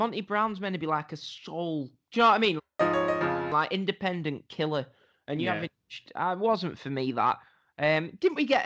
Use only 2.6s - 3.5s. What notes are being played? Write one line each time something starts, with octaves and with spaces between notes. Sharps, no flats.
G#2 F3 D#5
C#5
D#5
F2 C#3 F3